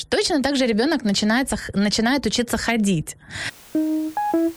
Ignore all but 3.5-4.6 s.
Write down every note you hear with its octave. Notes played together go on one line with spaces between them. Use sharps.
D#4
G#5
E4